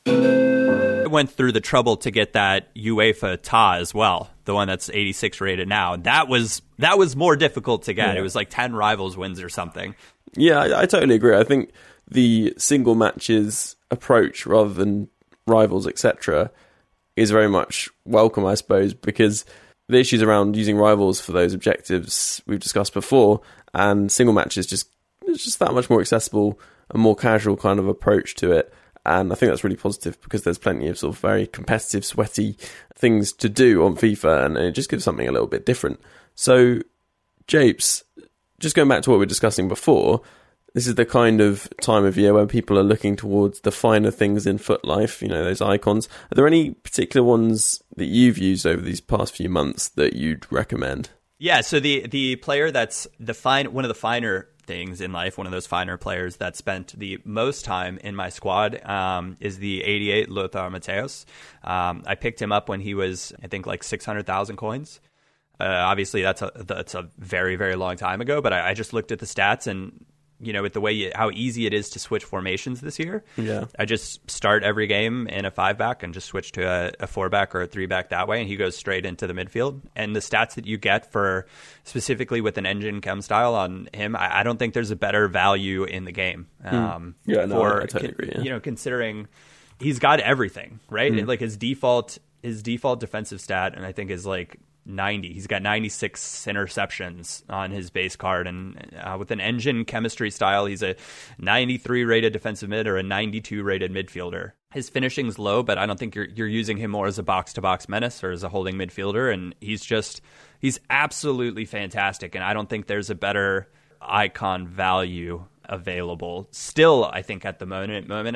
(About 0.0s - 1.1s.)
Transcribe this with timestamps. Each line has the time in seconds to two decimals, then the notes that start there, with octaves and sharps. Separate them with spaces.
0.06 F2 C3 E3 A3 B4
0.22 C5
0.67 G2 E3 A3 D4